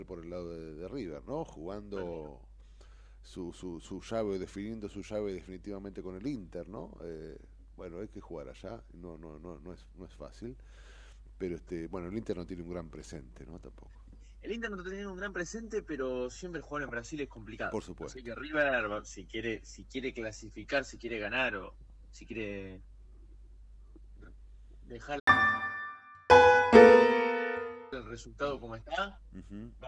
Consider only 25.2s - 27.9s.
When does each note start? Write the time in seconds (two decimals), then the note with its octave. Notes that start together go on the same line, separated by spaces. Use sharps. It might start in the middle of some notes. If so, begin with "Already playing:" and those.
25.27 D6 A6
26.30 B4 G#5
26.73 A#3 B3 A4